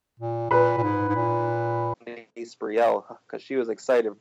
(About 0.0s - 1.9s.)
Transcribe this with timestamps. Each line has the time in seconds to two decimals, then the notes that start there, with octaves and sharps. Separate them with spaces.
0.20 A#2
0.51 A#2 B4 B5
0.77 A#2
0.83 G#2
1.09 G#2
1.15 A#2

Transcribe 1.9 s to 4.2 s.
niece Brielle because she was excited